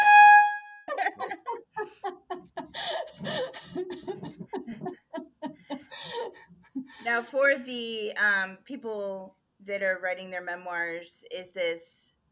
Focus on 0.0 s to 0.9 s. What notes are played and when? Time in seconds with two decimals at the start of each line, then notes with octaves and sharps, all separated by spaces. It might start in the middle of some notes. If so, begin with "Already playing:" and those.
Already playing: G#5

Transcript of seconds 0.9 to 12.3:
now, for the um, people that are writing their memoirs, is this